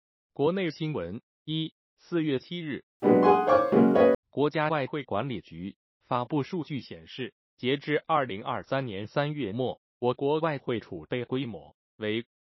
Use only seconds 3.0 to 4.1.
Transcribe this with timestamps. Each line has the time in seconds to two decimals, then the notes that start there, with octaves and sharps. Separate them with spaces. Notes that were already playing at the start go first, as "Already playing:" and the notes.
3.02 F#3 G#3 B3 D4 G4
3.23 G#4 F#5 G#5 C6
3.47 C5 C#5 F5 C#6 D6
3.72 C#3 F#3 G#3 A#3 C#4
3.94 C#4 G4 B4 C#5 D#5